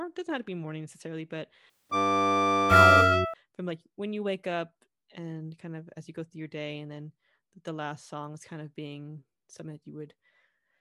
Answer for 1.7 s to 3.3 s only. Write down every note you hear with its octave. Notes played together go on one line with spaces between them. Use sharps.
G2 D6
F#2 E5 F6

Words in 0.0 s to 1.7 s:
or it doesn't have to be morning necessarily, but